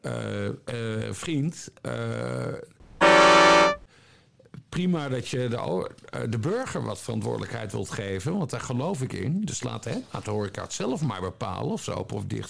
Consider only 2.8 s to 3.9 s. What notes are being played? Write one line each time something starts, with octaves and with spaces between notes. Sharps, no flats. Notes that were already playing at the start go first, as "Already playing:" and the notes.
E3 F#3 G3 C#4 A4 D5